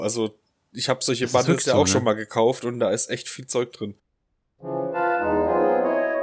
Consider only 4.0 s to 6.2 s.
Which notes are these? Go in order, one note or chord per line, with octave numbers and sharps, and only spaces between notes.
C#3 E3 F3
F4 B4 F5 A5
E2 G#3 D#4
F#3 B3 C4 F4 G#4
E4 C#5 D#5